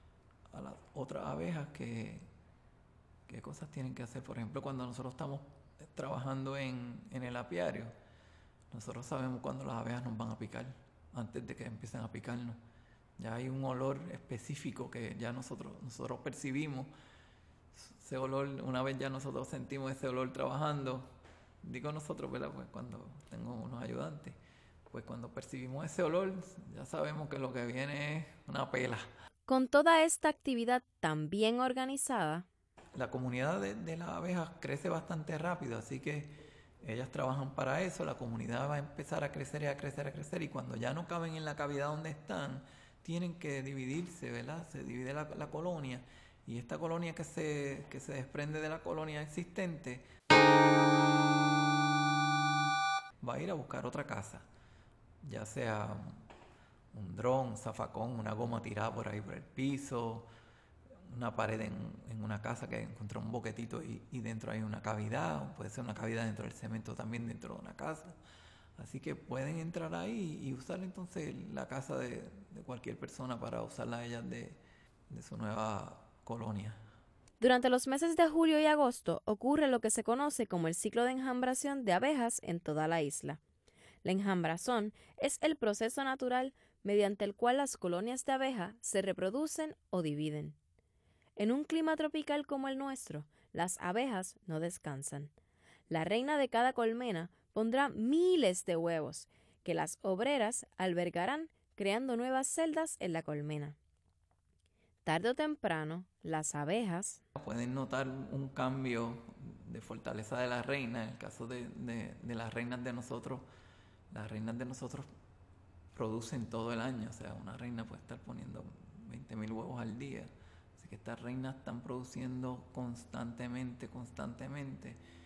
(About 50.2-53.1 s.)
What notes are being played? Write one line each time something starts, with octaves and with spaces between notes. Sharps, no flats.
D3 D#4 G#4 C5 G5 D6 F#6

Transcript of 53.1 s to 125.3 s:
va a ir a buscar otra casa, ya sea un dron, un zafacón, una goma tirada por ahí por el piso, una pared en, una casa que encontró un boquetito y, dentro hay una cavidad, puede ser una cavidad dentro del cemento también dentro de una casa. Así que pueden entrar ahí y usar entonces la casa de, cualquier persona para usarla ellas de, de su nueva colonia. Durante los meses de julio y agosto ocurre lo que se conoce como el ciclo de enjambración de abejas en toda la isla. La enjambrazón es el proceso natural mediante el cual las colonias de abeja se reproducen o dividen. En un clima tropical como el nuestro, las abejas no descansan. La reina de cada colmena pondrá miles de huevos, que las obreras albergarán creando nuevas celdas en la colmena. Tarde o temprano, las abejas pueden notar un cambio de fortaleza de la reina. En el caso de, las reinas de nosotros, las reinas de nosotros producen todo el año. O sea, una reina puede estar poniendo 20.000 huevos al día estas reinas están produciendo constantemente, constantemente.